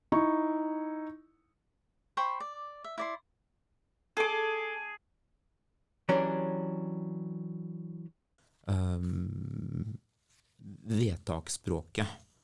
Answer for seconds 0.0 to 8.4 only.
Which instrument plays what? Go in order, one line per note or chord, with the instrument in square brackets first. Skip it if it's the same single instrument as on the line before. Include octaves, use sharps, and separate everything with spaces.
[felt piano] D#4 E4 C#6
[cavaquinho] C5 G5 B5 C#6
D5
E5
E4 D5 C6
[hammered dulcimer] G#4 D6 [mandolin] A4
[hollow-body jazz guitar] E3 F#3 C#4 D4 G4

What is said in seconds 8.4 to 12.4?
um, vedtaksspråket